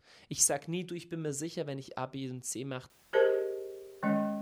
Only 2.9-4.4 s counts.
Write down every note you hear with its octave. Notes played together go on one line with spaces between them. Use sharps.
G4 G#4 A#4 C5 D#5 A5
D#3 G#3 C#4 D#5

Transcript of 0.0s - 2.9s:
Ich sage nie, du, ich bin mir sicher, wenn ich A, B und C mache,